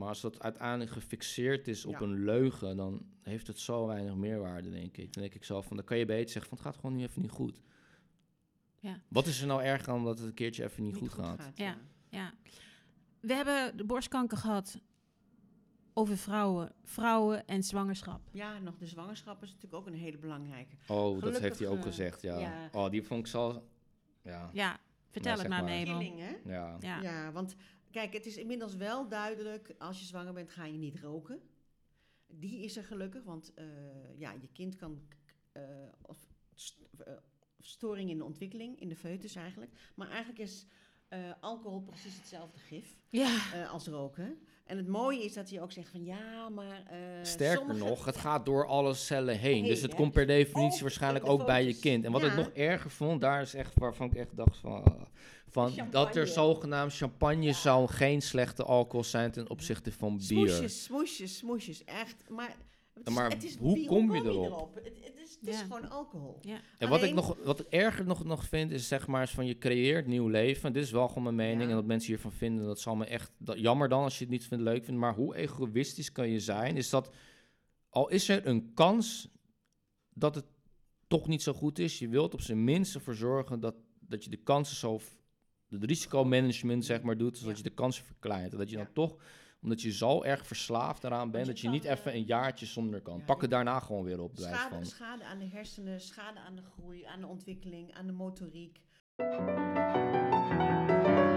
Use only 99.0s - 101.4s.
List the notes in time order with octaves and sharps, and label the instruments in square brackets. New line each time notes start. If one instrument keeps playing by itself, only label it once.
[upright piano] B3 E5
F#2
D5
D4
D4 E5
B2 F#5
B2 G5
F#3 A5
E2
F#5
E2
F#3 E5
G2 D5
C#5